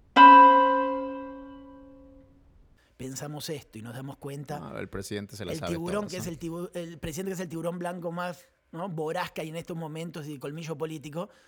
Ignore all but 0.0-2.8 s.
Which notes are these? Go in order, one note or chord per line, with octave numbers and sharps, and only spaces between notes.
C#4 C5 B5